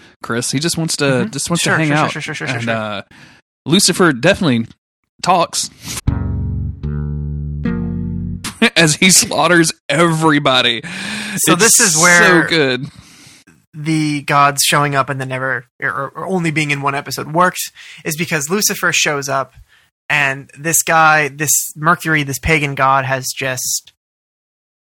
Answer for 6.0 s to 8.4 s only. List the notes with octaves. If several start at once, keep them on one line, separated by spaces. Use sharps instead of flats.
C#2 F#2 A#2 C#3
D2
F#1 F3 A#3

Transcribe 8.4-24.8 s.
as he slaughters everybody So It's this is where- so good the gods showing up and then never or, or only being in one episode works is because Lucifer shows up and this guy, this Mercury, this pagan god has just